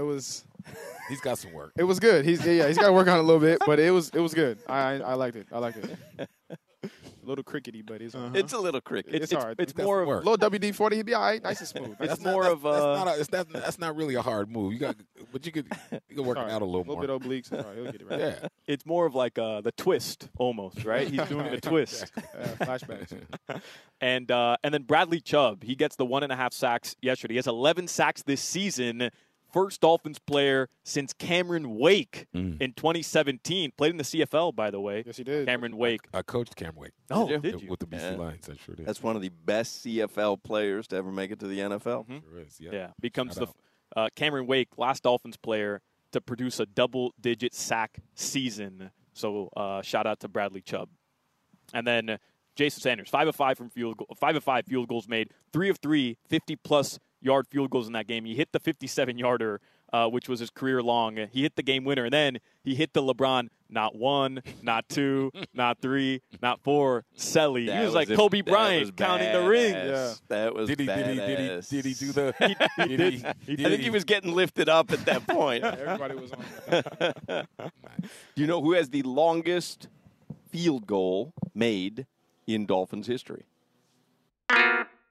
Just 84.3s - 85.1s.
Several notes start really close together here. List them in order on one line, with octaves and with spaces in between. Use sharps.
B3 A#3 F4 F#4